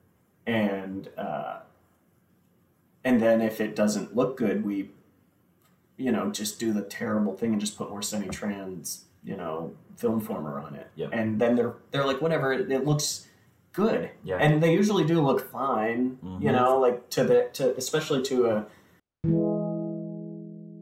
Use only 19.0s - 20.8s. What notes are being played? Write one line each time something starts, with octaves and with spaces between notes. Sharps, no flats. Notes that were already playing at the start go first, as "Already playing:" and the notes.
E3 G#3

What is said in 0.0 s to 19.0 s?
and uh, and then if it doesn't look good, we, you know, just do the terrible thing and just put more semi-trans, you know, film former on it. Yep. And then they're they're like, whatever, it, it looks good. Yeah. And they usually do look fine, you Mhm. know, like to the to especially to a